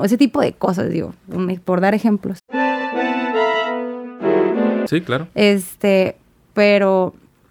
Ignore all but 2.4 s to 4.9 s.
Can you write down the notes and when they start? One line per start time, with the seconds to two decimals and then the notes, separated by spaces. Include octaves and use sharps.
2.52 C4 B4 D5 A5
2.94 B3 C4 E4 B4 F#5 A5
3.33 A4 E5 F5 A#5 B5
3.65 B3
4.20 D#3 F#3 G3 E4 F4 G#4
4.54 G#3 A3 B3 C4 D4 F#4